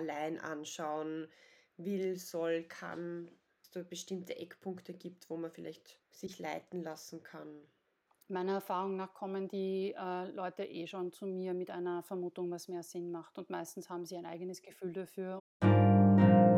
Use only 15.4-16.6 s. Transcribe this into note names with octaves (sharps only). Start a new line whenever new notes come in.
G#2 G3 D4 F4 A#4
A#2 F3 C4 F4 A#4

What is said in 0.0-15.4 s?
allein anschauen will, soll, kann, es da bestimmte Eckpunkte gibt, wo man vielleicht sich leiten lassen kann? Meiner Erfahrung nach kommen die äh, Leute eh schon zu mir mit einer Vermutung, was mehr Sinn macht. Und meistens haben sie ein eigenes Gefühl dafür